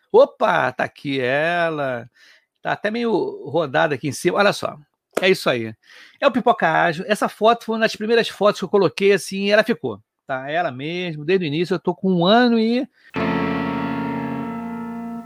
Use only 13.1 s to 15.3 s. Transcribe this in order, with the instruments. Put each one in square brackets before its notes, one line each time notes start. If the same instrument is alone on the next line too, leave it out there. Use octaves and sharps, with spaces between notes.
[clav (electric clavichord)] F2 A3 [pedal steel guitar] C#3 C#4 [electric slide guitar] A#3 A4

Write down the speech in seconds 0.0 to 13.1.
Opa, tá aqui ela. Tá até meio rodada aqui em cima. Olha só. É isso aí. É o Pipoca Ágil. Essa foto foi uma das primeiras fotos que eu coloquei assim e ela ficou. Tá? Ela mesmo, desde o início, eu tô com um ano e